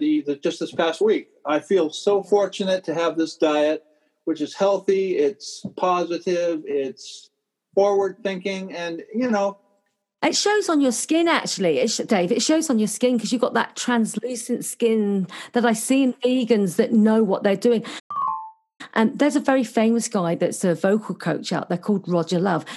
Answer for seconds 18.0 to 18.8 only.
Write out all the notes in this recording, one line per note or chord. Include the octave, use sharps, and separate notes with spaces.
D6
C#6
C6
A5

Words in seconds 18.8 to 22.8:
And there's a very famous guy that's a vocal coach out there called Roger Love,